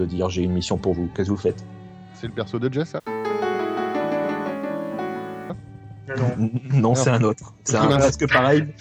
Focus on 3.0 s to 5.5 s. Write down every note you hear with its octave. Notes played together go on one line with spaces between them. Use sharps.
A2 A4
G#4
G#3
F#4
G#3
E4
A2 F#4
D4
E3
D4
G#3
D4
G#3 C#4
D4
E3
A2
F#4
A2